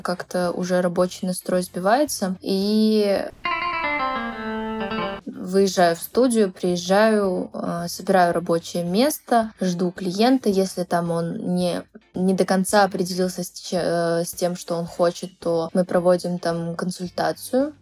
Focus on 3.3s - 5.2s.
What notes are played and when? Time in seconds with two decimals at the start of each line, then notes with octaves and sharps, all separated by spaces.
3.45 F4
3.51 E4
3.62 F4
3.73 E4
3.84 D4
3.99 C4
4.16 A#3
4.32 A3
4.81 G3
4.91 A3
4.98 F3
5.02 G3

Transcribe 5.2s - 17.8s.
выезжаю в студию, приезжаю, э, собираю рабочее место, жду клиента. Если там он не, не до конца определился с, э, с тем, что он хочет, то мы проводим там консультацию.